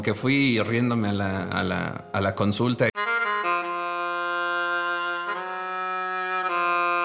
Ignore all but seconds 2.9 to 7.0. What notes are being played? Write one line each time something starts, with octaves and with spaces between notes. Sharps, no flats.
G#3
A#3
A#3
G#3
F3
F3
G#3
F#3
F#3
F3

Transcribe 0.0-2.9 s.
que fui riéndome a la, a la, a la consulta